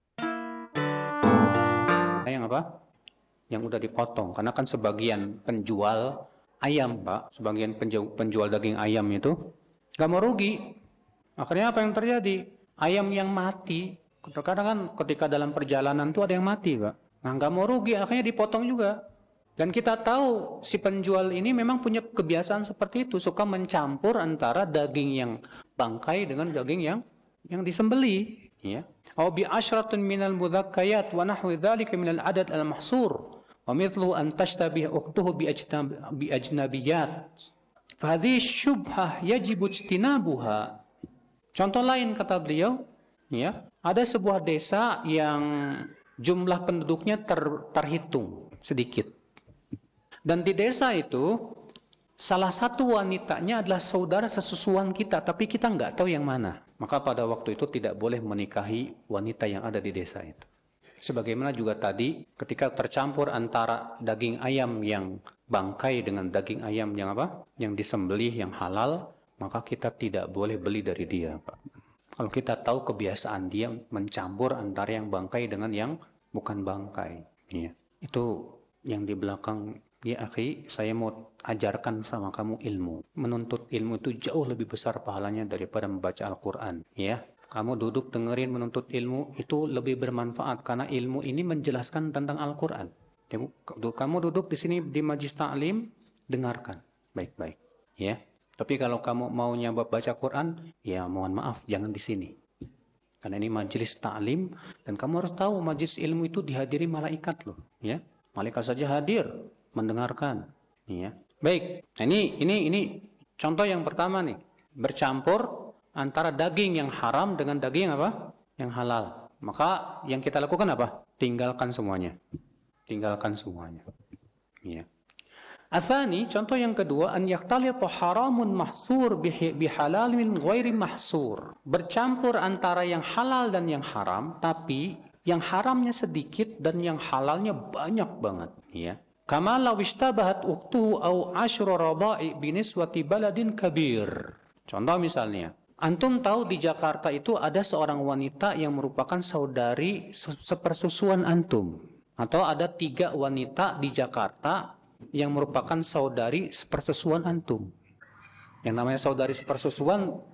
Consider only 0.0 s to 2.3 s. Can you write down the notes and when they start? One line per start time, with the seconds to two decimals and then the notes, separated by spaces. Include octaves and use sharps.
0.18 A#3 E4
0.75 D3 F#3 D4 B4
1.23 G2 A#2 G#3 A3 B3 E4 F#4
1.55 F4 A#4
1.88 G2 F3 A#4 D5